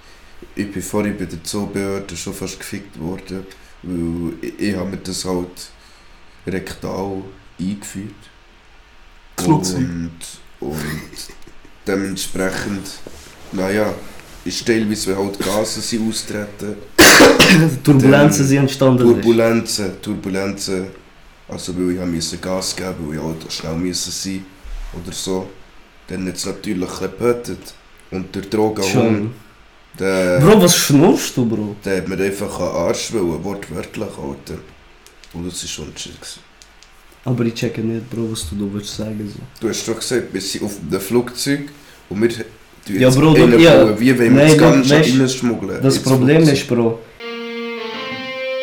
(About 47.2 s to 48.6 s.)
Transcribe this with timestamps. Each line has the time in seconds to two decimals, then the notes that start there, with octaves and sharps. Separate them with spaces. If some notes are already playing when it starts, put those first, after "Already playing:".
Already playing: A#3
47.77 A3
47.94 C4
48.12 C4